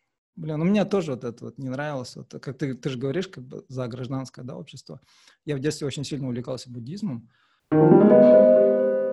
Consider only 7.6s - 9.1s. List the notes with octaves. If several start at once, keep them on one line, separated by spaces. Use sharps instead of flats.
D#3
F3
G3
G#3
B3 D#5
C5
G4
C5